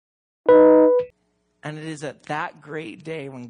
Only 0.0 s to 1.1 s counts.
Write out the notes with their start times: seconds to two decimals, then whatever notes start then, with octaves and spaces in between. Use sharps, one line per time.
0.49 D#4 B4